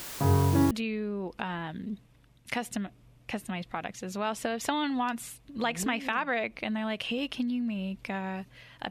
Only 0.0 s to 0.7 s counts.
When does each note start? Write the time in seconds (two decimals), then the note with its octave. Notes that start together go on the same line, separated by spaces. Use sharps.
0.20 F#2 C#3
0.53 E3 C#4